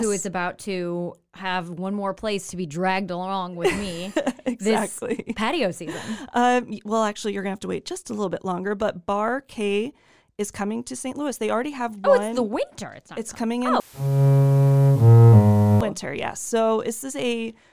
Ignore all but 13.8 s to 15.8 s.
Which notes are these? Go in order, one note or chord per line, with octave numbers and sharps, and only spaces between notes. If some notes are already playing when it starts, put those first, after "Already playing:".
C#3
A#2
G#2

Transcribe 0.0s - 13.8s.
who is about to have one more place to be dragged along with me Exactly. this patio season. Um, well, actually, you're gonna have to wait just a little bit longer. But Bar K is coming to St. Louis. They already have Oh, one. it's the winter. It's not It's coming in Oh.